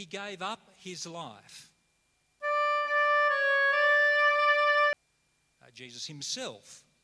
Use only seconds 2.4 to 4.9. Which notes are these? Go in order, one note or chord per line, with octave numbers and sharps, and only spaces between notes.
D5
D5
C#5
D5